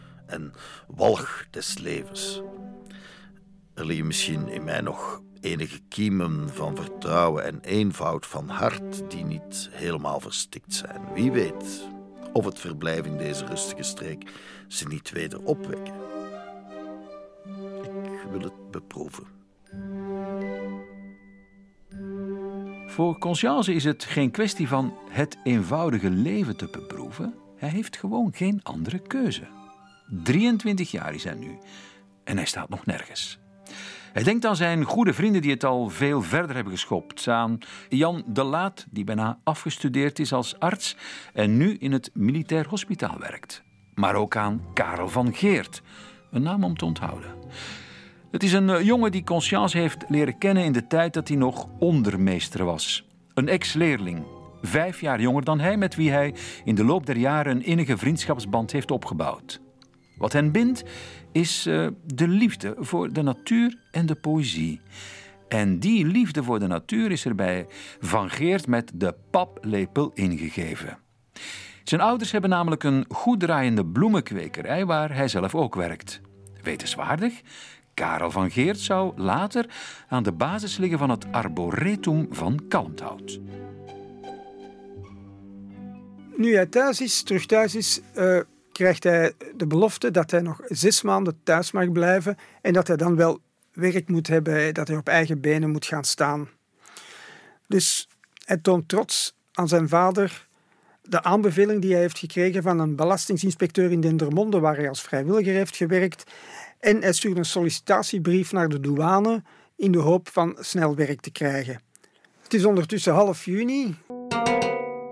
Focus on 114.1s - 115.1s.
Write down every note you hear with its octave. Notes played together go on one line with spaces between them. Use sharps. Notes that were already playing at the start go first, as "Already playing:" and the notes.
Already playing: B3
A#3
B3
B3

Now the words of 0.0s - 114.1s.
en walg des levens. Er liggen misschien in mij nog enige kiemen van vertrouwen en eenvoud van hart die niet helemaal verstikt zijn. Wie weet of het verblijf in deze rustige streek ze niet weder opwekken. Ik wil het beproeven. Voor Conscience is het geen kwestie van het eenvoudige leven te beproeven. Hij heeft gewoon geen andere keuze. 23 jaar is hij nu en hij staat nog nergens. Hij denkt aan zijn goede vrienden die het al veel verder hebben geschopt. Aan Jan de Laat, die bijna afgestudeerd is als arts en nu in het militair hospitaal werkt. Maar ook aan Karel van Geert, een naam om te onthouden. Het is een eh, jongen die Conscience heeft leren kennen in de tijd dat hij nog ondermeester was. Een ex-leerling, vijf jaar jonger dan hij, met wie hij in de loop der jaren een innige vriendschapsband heeft opgebouwd. Wat hen bindt is uh, de liefde voor de natuur en de poëzie. En die liefde voor de natuur is er bij Van Geert met de paplepel ingegeven. Zijn ouders hebben namelijk een goed draaiende bloemenkwekerij waar hij zelf ook werkt. Wetenswaardig, Karel van Geert zou later aan de basis liggen van het arboretum van Kalmthout. Nu hij thuis is, terug thuis is, uh, krijgt hij de belofte dat hij nog zes maanden thuis mag blijven en dat hij dan wel werk moet hebben, dat hij op eigen benen moet gaan staan. Dus hij toont trots aan zijn vader de aanbeveling die hij heeft gekregen van een belastingsinspecteur in Dendermonde, waar hij als vrijwilliger heeft gewerkt. En hij stuurt een sollicitatiebrief naar de douane in de hoop van snel werk te krijgen. Het is ondertussen half juni.